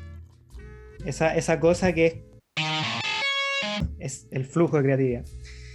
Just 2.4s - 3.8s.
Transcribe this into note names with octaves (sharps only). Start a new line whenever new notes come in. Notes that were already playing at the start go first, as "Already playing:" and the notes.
D#3
A#2 A3
G#4 A5
C#5
G#3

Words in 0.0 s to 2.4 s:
esa, cosa que